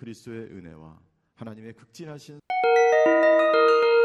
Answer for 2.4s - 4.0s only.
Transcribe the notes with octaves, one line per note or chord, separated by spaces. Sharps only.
F#5
A#4
B6
D#5
E4
D#5
D#6
A#4
F6
A#4